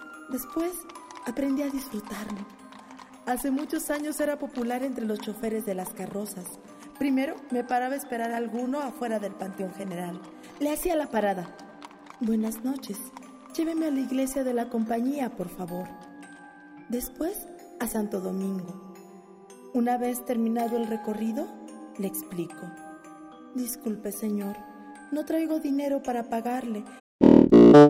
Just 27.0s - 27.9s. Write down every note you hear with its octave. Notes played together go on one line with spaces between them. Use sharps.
D#1
A#1
D3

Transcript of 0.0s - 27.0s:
Después aprendí a disfrutarlo. Hace muchos años era popular entre los choferes de las carrozas. Primero me paraba a esperar a alguno afuera del Panteón General. Le hacía la parada. Buenas noches. Lléveme a la iglesia de la compañía, por favor. Después a Santo Domingo. Una vez terminado el recorrido, le explico. Disculpe, señor. No traigo dinero para pagarle,